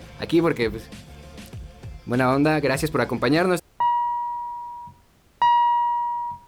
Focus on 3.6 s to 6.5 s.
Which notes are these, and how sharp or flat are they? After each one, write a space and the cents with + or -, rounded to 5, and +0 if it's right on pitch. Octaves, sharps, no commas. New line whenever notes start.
A#5 +45
A#5 +40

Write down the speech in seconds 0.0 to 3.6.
aquí porque pues Buena onda, gracias por acompañarnos.